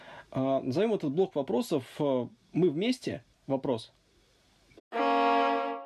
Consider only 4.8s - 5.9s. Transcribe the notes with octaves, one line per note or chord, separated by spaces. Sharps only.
A#3 C#4